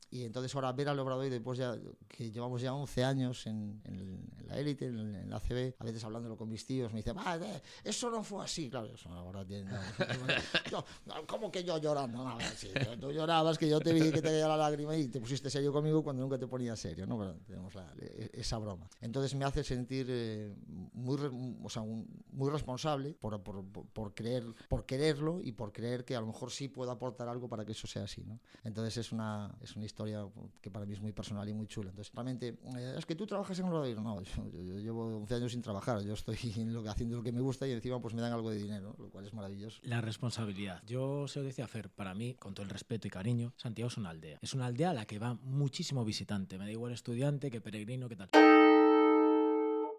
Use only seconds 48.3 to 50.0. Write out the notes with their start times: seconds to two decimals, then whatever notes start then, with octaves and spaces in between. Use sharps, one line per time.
48.33 D#4 G4 A4